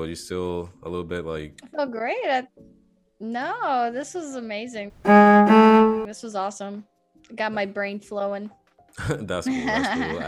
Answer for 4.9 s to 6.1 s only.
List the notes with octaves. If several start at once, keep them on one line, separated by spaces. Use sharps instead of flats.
G#3
A3